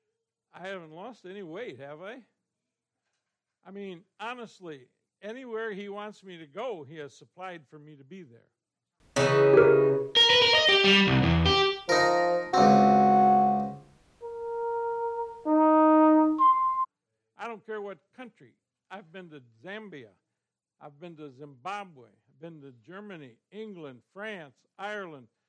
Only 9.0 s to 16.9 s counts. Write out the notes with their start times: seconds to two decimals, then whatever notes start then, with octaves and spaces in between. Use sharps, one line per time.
9.16 C#3 E3 D#4
9.54 G4 A#4
10.17 A#4
10.30 B4
10.42 A#4
10.55 D#5
10.69 G4
10.84 G3
11.07 C2
11.23 E2
11.46 G4
11.89 F3 D#4 A#4
12.54 C#2 C4 F#4
14.23 A#4
15.46 D#4
16.40 C6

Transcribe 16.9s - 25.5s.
I don't care what country. I've been to Zambia. I've been to Zimbabwe. I've been to Germany, England, France, Ireland,